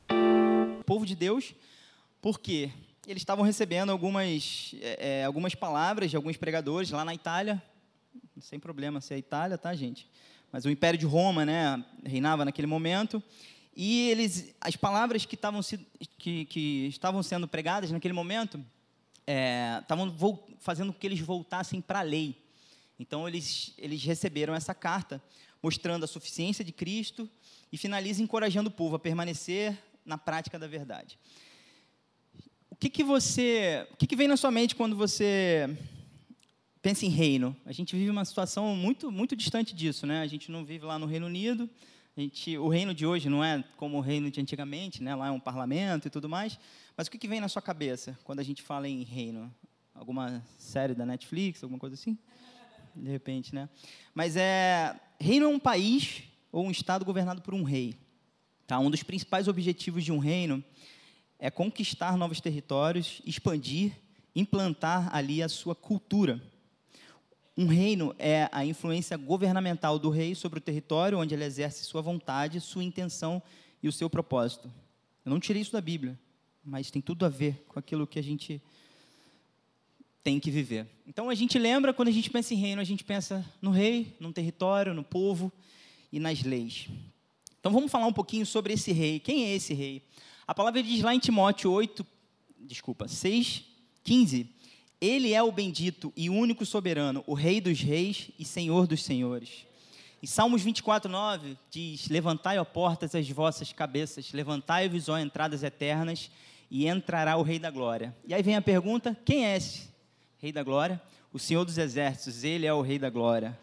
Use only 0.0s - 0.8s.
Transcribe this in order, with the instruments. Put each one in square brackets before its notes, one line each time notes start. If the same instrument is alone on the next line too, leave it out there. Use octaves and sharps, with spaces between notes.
[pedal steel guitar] A3 G4 D5 [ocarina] F4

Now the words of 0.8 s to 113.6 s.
povo de Deus, porque eles estavam recebendo algumas, é, é, algumas palavras de alguns pregadores lá na Itália, sem problema se é Itália, tá, gente? Mas o Império de Roma, né, reinava naquele momento, e eles, as palavras que estavam, que, que estavam sendo pregadas naquele momento é, estavam fazendo com que eles voltassem para a lei. Então, eles, eles receberam essa carta mostrando a suficiência de Cristo e finaliza encorajando o povo a permanecer na prática da verdade que, que você. O que, que vem na sua mente quando você pensa em reino? A gente vive uma situação muito, muito distante disso, né? A gente não vive lá no Reino Unido. Gente, o reino de hoje não é como o reino de antigamente, né? Lá é um parlamento e tudo mais. Mas o que, que vem na sua cabeça quando a gente fala em reino? Alguma série da Netflix, alguma coisa assim? De repente, né? Mas é reino é um país ou um estado governado por um rei. Tá? Um dos principais objetivos de um reino é conquistar novos territórios, expandir, implantar ali a sua cultura. Um reino é a influência governamental do rei sobre o território onde ele exerce sua vontade, sua intenção e o seu propósito. Eu não tirei isso da Bíblia, mas tem tudo a ver com aquilo que a gente tem que viver. Então a gente lembra, quando a gente pensa em reino, a gente pensa no rei, no território, no povo e nas leis. Então vamos falar um pouquinho sobre esse rei. Quem é esse rei? A palavra diz lá em Timóteo 8, desculpa, 6, 15. Ele é o bendito e único soberano, o Rei dos reis e Senhor dos senhores. Em Salmos 24, 9, diz: Levantai, ó portas, as vossas cabeças, levantai-vos, ó entradas eternas, e entrará o Rei da Glória. E aí vem a pergunta: quem é esse Rei da Glória? O Senhor dos Exércitos, ele é o Rei da Glória.